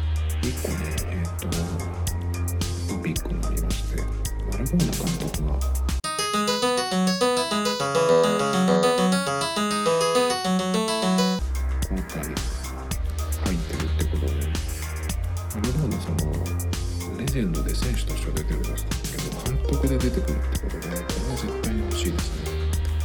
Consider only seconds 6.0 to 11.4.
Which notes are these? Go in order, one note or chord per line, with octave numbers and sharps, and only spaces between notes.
D#4
G#4
G#3
B4
B3
F#4
F#3
C#5
B3
E4
G#3
B4
C#3
E3
E2
G#3
C#3
F#3
E2
B3
F#3
C#4
C#3
E4
G#3
D#4
E3
G#4
B3
F#4
F#3
F#3
A3
E4
F#3
B4